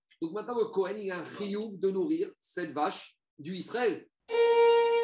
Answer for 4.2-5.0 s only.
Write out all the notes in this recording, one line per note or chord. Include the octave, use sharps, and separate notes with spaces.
A#4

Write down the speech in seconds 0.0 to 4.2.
Donc maintenant, le Cohen, il a un chiyuv de nourrir cette vache du Israël.